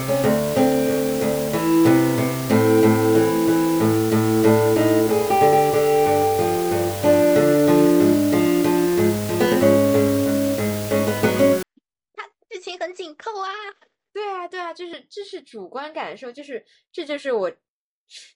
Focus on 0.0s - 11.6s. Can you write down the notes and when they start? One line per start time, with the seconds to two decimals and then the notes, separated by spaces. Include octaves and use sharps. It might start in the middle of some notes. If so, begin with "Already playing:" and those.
Already playing: C3
0.08 C#4
0.24 D2 C4
0.56 D2 C4
0.88 D2
1.21 D2
1.53 E3
1.85 C3 B3
2.18 C3
2.50 A2 C4
2.83 A2
3.15 E3
3.48 E3
3.80 A2
4.12 A2
4.44 A2 D4
4.76 A2 D#4
5.09 G2 G#4
5.30 G4
5.41 D3
5.52 G4
5.73 D3 G4
6.06 G2
6.39 F3
6.71 G2
7.03 F3 D4
7.36 D3
7.67 F3
8.00 G#2
8.32 F3
8.64 F3
8.97 G#2
9.29 F3
9.40 B3
9.52 C4
9.61 G#2 C#4
9.94 G#2
10.26 G#2
10.58 G#2
10.91 G#2 C#4
11.07 B3
11.23 F#3 B3
11.39 C#4